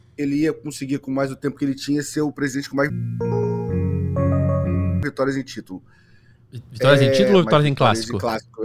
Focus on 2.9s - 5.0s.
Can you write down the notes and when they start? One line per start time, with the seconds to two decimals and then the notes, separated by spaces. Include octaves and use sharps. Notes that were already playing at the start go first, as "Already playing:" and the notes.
Already playing: A#2 F3
3.21 A#2 F3 A#4
3.32 G#4
3.43 A#4
3.68 F#2 C#3 F3
4.16 F#2 C#3 F3 C#5
4.32 D#5
4.49 C#5
4.64 F#2 C#3 F3